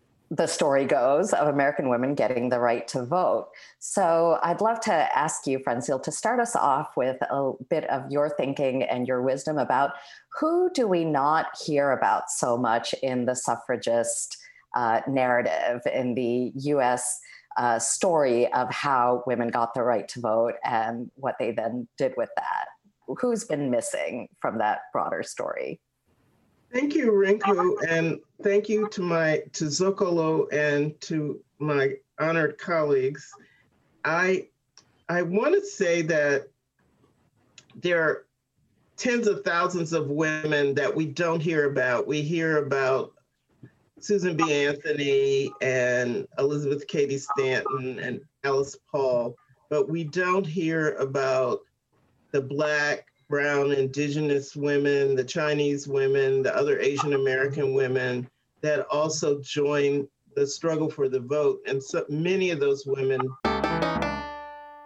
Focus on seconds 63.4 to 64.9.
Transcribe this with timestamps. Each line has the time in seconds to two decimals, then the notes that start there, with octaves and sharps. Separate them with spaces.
63.45 C#2 G4 A4
63.64 G4 A4
63.70 E3
63.82 C#4 D#4
63.95 C#2
64.02 D4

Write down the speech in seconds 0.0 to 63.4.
the story goes of American women getting the right to vote. So I'd love to ask you, Francille, to start us off with a bit of your thinking and your wisdom about who do we not hear about so much in the suffragist uh, narrative in the US uh, story of how women got the right to vote and what they then did with that. Who's been missing from that broader story? Thank you, Rinku, and thank you to my to Zocalo and to my honored colleagues. I I want to say that there are tens of thousands of women that we don't hear about. We hear about Susan B. Anthony and Elizabeth Cady Stanton and Alice Paul, but we don't hear about the Black brown indigenous women, the Chinese women, the other Asian American women that also joined the struggle for the vote. And so many of those women